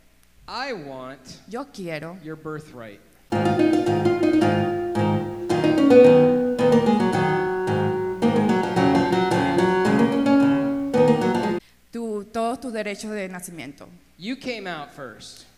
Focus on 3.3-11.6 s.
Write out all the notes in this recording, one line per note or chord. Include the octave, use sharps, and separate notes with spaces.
G#2 D#3 F4
F4
D#4
F4
G#2 D#3 F4
F4
D#4
D#4
G#2 D#3 F4
G#2 D#3
F#2 D#3 F4
D#4
C#4
B3
F#2 D#3
F2 D#3 B3
A#3
G#3
F#3
F2 D#3 F#3
G#2 D#3
G#2 D#3 A#3
G#3
F#3
F3
F2 C#3 F#3
F3
F#3
F2 C#3 F3
F#3
D#2 C#3 G#3
A#3
C#4
C#4
D#2 C#3
D#2 D#3 B3
A#3
F#3
F3
G#3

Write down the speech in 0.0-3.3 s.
I want yo quiero your birthright.